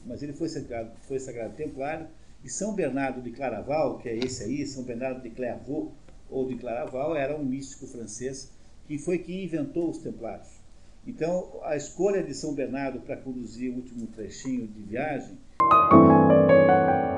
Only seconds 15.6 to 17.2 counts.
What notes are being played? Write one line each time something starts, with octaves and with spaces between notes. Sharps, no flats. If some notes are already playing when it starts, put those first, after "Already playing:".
Already playing: C6
D#6
G2 E3 A3 C4 C#6
G#5
D5
C#5
F#5
G5